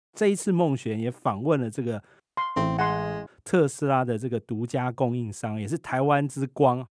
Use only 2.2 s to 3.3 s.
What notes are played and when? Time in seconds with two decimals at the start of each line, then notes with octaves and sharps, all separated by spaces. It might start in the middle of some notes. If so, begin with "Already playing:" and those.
2.37 C6
2.56 A1 C4
2.79 G#3 F#5 C6